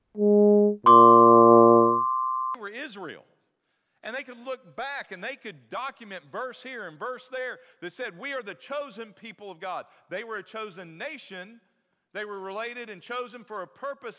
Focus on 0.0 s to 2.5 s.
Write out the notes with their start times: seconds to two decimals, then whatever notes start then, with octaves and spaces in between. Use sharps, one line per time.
0.17 G#3
0.86 A#2 C6 D6